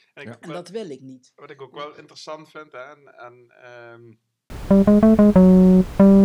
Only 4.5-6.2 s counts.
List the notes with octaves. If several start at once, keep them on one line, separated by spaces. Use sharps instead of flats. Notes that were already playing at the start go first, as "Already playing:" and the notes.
G3
G#3
A3
G#3
F#3
G3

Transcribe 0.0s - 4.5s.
En, ik, Ja. En dat wil ik niet. Wat ik ook wel interessant vind, hè, en, en ehm,